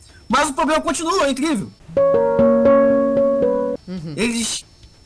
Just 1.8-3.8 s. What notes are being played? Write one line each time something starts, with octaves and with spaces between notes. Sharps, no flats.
E3
C#5
A#3 A#4
A#3 C#5
C#4 C#5
C#4
B3 C#5
G3 B4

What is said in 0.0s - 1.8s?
mas o problema continua, é incrível.